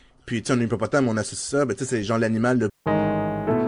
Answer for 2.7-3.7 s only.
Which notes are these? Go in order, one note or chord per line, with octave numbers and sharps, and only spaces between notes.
A1 G#2 D#3 G#3 D#4
B2 A3 E4 A4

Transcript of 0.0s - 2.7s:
Puis, tu sais, un hippopotame, on associe ça, ben, tu sais, c'est genre l'animal le